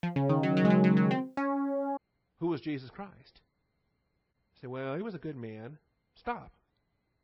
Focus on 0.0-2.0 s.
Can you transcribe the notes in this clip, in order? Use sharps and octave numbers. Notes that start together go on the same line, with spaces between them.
F3
C#3
D#3
F#3
F#3
G#3
F#3
F#3
F#3
C4
C#4